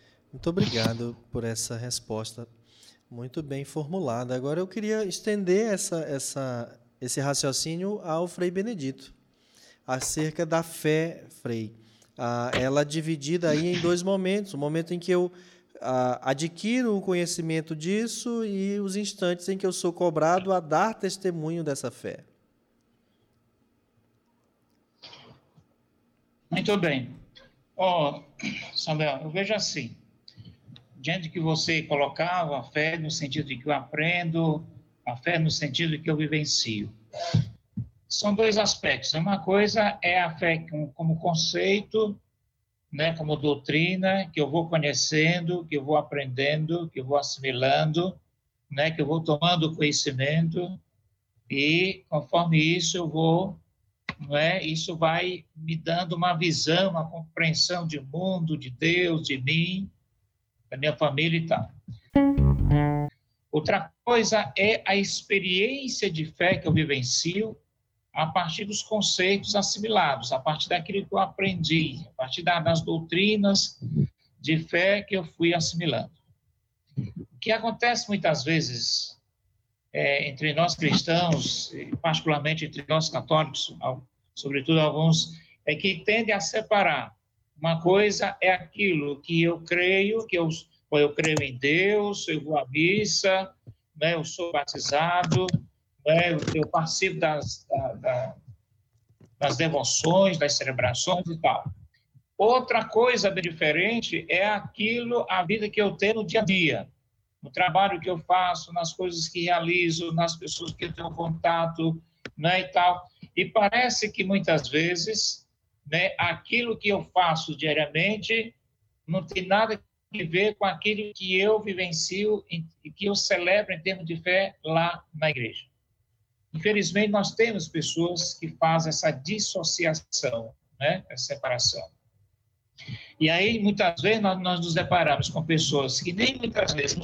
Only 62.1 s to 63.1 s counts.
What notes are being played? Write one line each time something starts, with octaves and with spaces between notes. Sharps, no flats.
C#4
C#2
F#1
D3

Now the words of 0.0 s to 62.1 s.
muito obrigado por essa resposta muito bem formulada. Agora eu queria estender essa, essa, esse raciocínio ao Frei Benedito, acerca da fé, Frei. Ah, ela dividida aí em dois momentos. O momento em que eu adquiro o conhecimento disso e os instantes em que eu sou cobrado a dar testemunho dessa fé. Muito bem. Ó, oh, eu vejo assim, diante que você colocava a fé no sentido de que eu aprendo, a fé no sentido de que eu vivencio. São dois aspectos. Uma coisa é a fé como conceito, né, como doutrina, que eu vou conhecendo, que eu vou aprendendo, que eu vou assimilando, né, que eu vou tomando conhecimento, e conforme isso eu vou, não é, isso vai me dando uma visão, uma compreensão de mundo, de Deus, de mim, da minha família e tal.